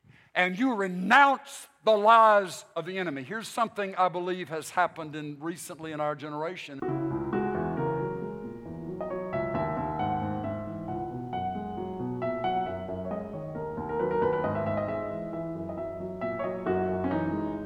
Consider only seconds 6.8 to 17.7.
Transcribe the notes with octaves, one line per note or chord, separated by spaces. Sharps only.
F#4
C#3 E4
C#2
G#3 F#4
E2
C#3 A#4
F#3
G#3
A#2
E2
F#3
D#5
F#3 C#5
C#2 E5
D#2 E5
D#2
G#2 F#5
G#2
G#2 E5
E3
C#2 F#5
B2
F#2 F#5
G#3
F#3
B2
A#2 E5
F#3 F#5
F#2 E5
F#2
C#5
G#3 D#5
D#3 C#5
D#2 A#4
D#2
A#4
F#3 B4
A#4
D#2 B4
B4
G#2 D#5
E5
G#2 E5
D#5
G#3 E5
E3
E3 E5
F#2
D#5
F#3 E5
F#3
A#2 E5
C#5
F#3 D#5
F#2 F#4
F#2
C#4
E3 D#4
G#3